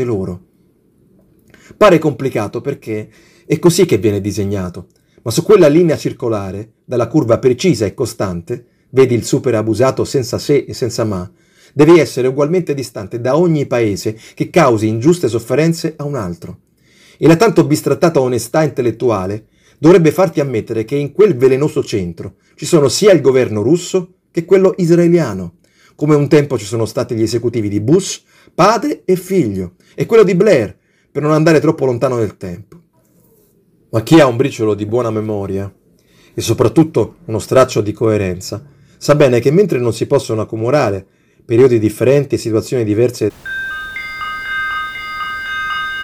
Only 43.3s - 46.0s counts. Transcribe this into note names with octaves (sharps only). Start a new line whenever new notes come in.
G6
D#6
C7
D#6
G6
D#6
C7
D#6
G6
D#6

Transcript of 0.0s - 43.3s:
loro. Pare complicato perché è così che viene disegnato, ma su quella linea circolare, dalla curva precisa e costante, vedi il super abusato senza se e senza ma, devi essere ugualmente distante da ogni paese che causi ingiuste sofferenze a un altro. E la tanto bistrattata onestà intellettuale dovrebbe farti ammettere che in quel velenoso centro ci sono sia il governo russo che quello israeliano, come un tempo ci sono stati gli esecutivi di Bush, padre e figlio, e quello di Blair, per non andare troppo lontano nel tempo. Ma chi ha un briciolo di buona memoria e soprattutto uno straccio di coerenza, sa bene che mentre non si possono accumulare periodi differenti e situazioni diverse